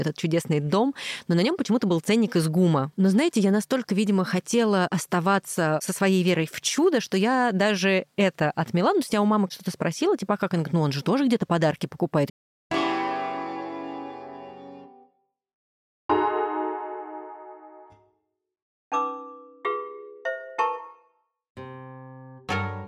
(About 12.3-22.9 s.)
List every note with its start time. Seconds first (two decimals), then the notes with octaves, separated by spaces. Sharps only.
12.71 F#2 C#3 B3 E4 G4
16.09 D#4 F#4 G#4 A4 A#5 C6
18.92 C#4 D#4 B4 D6 E6
19.65 F4 G4 G#4 B4
20.25 C5 E5
20.58 E4 G4 A#4 B4 A5 C#6
21.57 C3
22.49 G2 F#3 A4 A#4